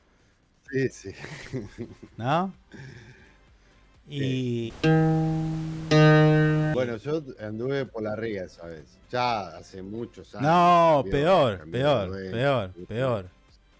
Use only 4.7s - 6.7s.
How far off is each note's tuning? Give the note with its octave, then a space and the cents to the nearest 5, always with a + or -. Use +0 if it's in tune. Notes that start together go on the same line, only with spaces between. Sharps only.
D#3 +40
D#3 -20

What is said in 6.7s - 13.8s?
bueno, yo anduve por la ría esa vez. Ya hace muchos años. No, peor, peor, peor, peor. Peor